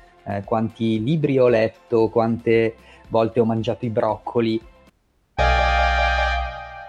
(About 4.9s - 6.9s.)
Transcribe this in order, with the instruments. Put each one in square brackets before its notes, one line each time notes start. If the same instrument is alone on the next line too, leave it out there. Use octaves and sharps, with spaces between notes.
[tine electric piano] B1 [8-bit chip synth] D5 D#5 G#5 [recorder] F5 [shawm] G5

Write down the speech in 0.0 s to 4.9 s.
Eh, quanti libri ho letto, quante volte ho mangiato i broccoli,